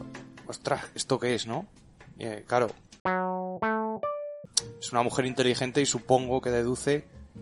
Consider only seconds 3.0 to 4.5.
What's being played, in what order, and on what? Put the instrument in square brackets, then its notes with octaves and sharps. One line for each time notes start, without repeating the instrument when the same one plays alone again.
[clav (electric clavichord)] F#3
A3
D5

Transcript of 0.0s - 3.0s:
ostras esto qué es no Eh, claro